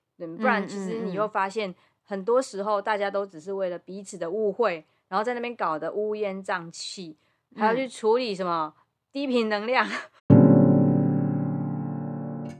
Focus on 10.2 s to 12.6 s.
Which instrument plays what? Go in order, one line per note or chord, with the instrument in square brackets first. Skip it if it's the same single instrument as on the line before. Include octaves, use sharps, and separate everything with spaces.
[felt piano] A#2 D3 F#3 G3 C4 C#4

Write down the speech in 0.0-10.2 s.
不然，其实你又发现，很多时候大家都只是为了彼此的误会。然后在那边搞得乌烟瘴气，还要去处理什么低频能量，